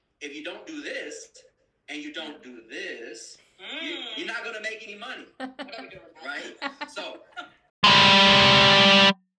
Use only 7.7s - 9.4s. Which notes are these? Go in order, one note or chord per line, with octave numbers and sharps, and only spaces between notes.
G3 G#3